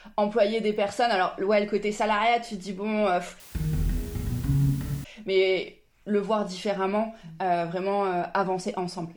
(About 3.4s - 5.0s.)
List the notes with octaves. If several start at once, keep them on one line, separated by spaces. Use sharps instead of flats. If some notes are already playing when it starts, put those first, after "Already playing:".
D#3
E1
E2
A2
B2
C#3
D1
D3